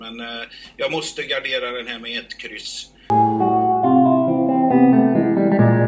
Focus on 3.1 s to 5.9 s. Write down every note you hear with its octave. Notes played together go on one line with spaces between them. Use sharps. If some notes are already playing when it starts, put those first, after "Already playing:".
Already playing: A2 G3 G#4
G3 F#4
C3 F4
E4
E3 C4
C4
C3 B3
A3
E3 G#3
G3
G3
A#2 G#3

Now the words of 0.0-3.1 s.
men eh, jag måste gardera den här med ett kryss